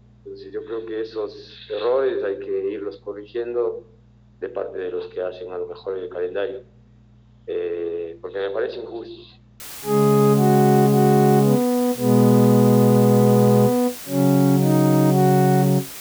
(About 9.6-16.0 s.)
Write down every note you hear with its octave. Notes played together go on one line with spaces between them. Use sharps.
C#3 G#3 G#4
F#4
F#4
B3
B2 G#3 B3
C#3 F#3 C#4
D#4
F#4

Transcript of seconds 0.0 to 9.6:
Entonces yo creo que esos errores hay que irlos corrigiendo de parte de los que hacen a lo mejor el calendario, eh, porque me parece injusto.